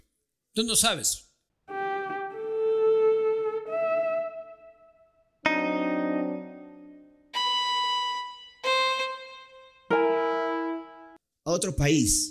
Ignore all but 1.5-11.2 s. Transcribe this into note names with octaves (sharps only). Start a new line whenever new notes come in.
G4
A4
E5
F#3 C4 D4 D#4
B5
C5
E4 A#4 G#5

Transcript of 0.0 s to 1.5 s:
Tú no sabes.